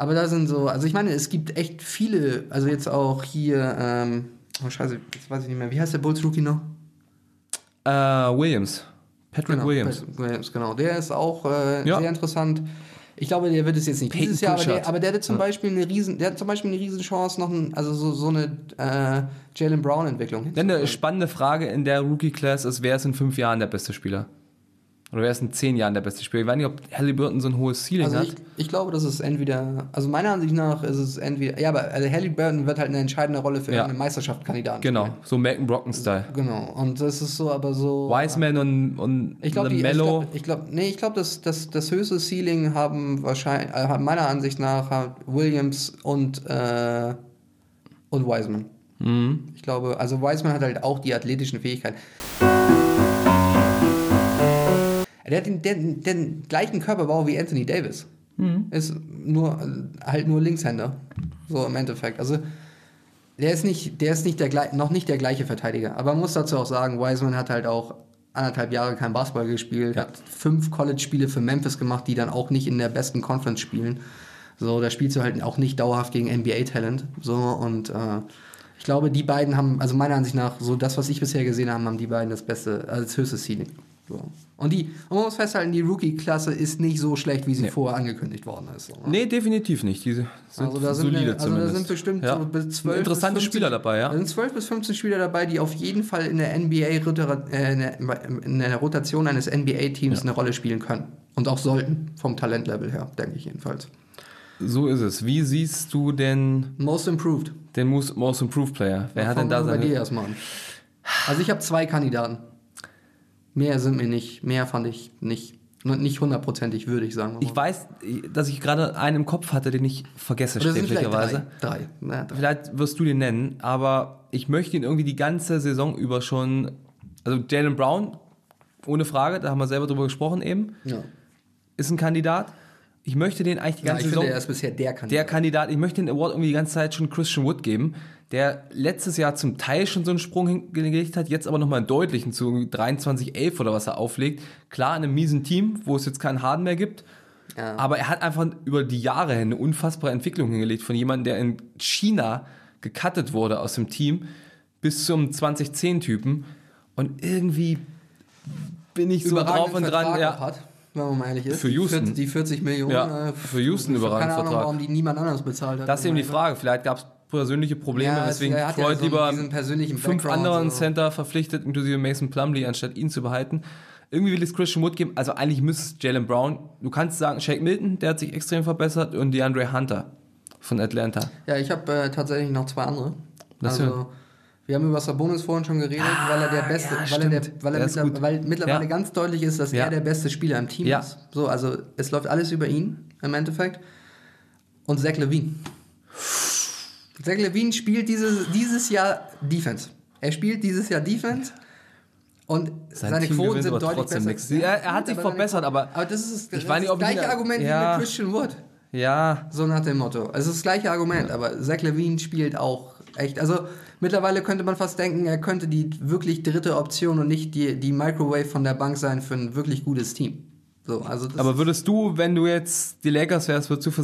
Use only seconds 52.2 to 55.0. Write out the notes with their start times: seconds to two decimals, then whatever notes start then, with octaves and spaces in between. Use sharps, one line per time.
52.40 G#1 F#4
52.69 E3
52.97 G#1
53.26 F#2
53.54 G#1
53.82 E3
54.10 G#1
54.38 D3
54.66 F#3